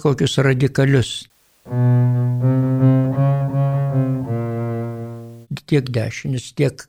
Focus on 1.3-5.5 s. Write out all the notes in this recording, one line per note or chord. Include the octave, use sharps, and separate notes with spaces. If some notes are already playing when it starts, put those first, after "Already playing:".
B2
C3
C3
C#3
C#3
C3
A#2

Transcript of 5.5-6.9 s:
tiek dešinius, tiek